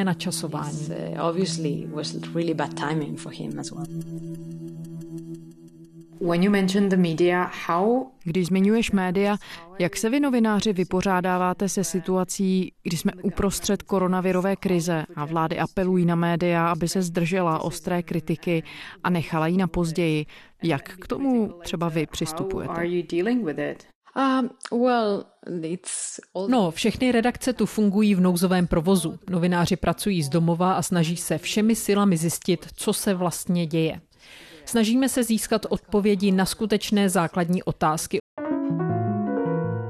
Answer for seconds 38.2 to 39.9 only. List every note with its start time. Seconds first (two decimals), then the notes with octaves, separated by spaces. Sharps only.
38.38 D4
38.45 D#4
38.51 C#4 E4
38.70 E3
38.79 F#4
38.89 A2 F4
39.08 G#3
39.27 C#4 B4
39.37 A#4
39.45 E3 B4
39.64 A2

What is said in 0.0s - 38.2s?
načasování. When you mentioned the media, how... Když zmiňuješ média, jak se vy novináři vypořádáváte se situací, kdy jsme uprostřed koronavirové krize a vlády apelují na média, aby se zdržela ostré kritiky a nechala ji na později? Jak k tomu třeba vy přistupujete? Um, no, všechny redakce tu fungují v nouzovém provozu. Novináři pracují z domova a snaží se všemi silami zjistit, co se vlastně děje. Snažíme se získat odpovědi na skutečné základní otázky